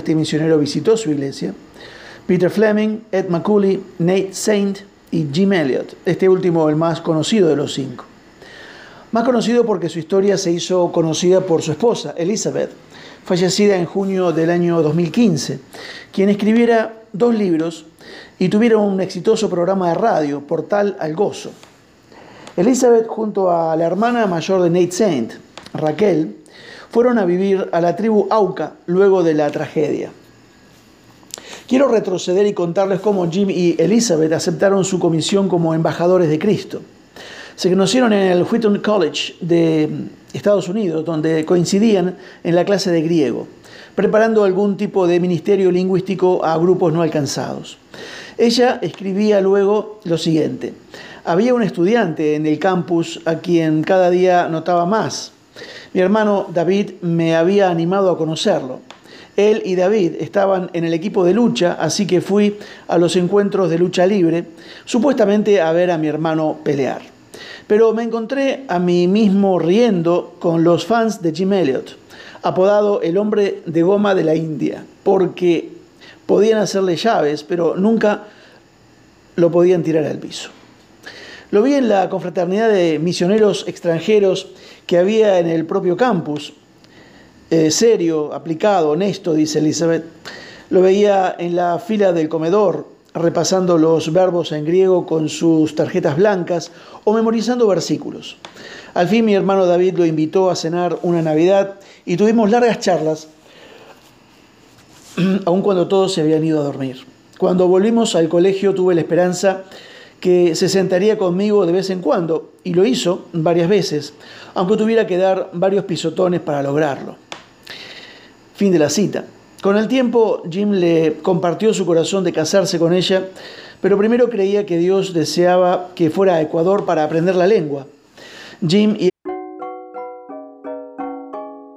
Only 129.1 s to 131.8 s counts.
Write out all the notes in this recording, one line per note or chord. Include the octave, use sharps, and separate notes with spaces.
D#4 F#4 C#5 F#5
B4 F#5 C#6
B4 F#5 B5
C#4 G#4 D#5
C#4 G#4 B4 D#5 A#5
C#4 E4 B4 F#5 C#6
G#4 D#5 G#5 C#6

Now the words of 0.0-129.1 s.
este misionero visitó su iglesia, Peter Fleming, Ed McCulley, Nate Saint y Jim Elliot, este último el más conocido de los cinco. Más conocido porque su historia se hizo conocida por su esposa, Elizabeth, fallecida en junio del año 2015, quien escribiera dos libros y tuviera un exitoso programa de radio, Portal al Gozo. Elizabeth, junto a la hermana mayor de Nate Saint, Raquel, fueron a vivir a la tribu Auca luego de la tragedia. Quiero retroceder y contarles cómo Jim y Elizabeth aceptaron su comisión como embajadores de Cristo. Se conocieron en el Wheaton College de Estados Unidos, donde coincidían en la clase de griego, preparando algún tipo de ministerio lingüístico a grupos no alcanzados. Ella escribía luego lo siguiente. Había un estudiante en el campus a quien cada día notaba más. Mi hermano David me había animado a conocerlo. Él y David estaban en el equipo de lucha, así que fui a los encuentros de lucha libre, supuestamente a ver a mi hermano pelear. Pero me encontré a mí mismo riendo con los fans de Jim Elliot, apodado el hombre de goma de la India, porque podían hacerle llaves, pero nunca lo podían tirar al piso. Lo vi en la confraternidad de misioneros extranjeros que había en el propio campus, eh, serio, aplicado, honesto, dice Elizabeth. Lo veía en la fila del comedor, repasando los verbos en griego con sus tarjetas blancas o memorizando versículos. Al fin mi hermano David lo invitó a cenar una Navidad y tuvimos largas charlas, aun cuando todos se habían ido a dormir. Cuando volvimos al colegio tuve la esperanza que se sentaría conmigo de vez en cuando, y lo hizo varias veces, aunque tuviera que dar varios pisotones para lograrlo. Fin de la cita. Con el tiempo, Jim le compartió su corazón de casarse con ella, pero primero creía que Dios deseaba que fuera a Ecuador para aprender la lengua. Jim y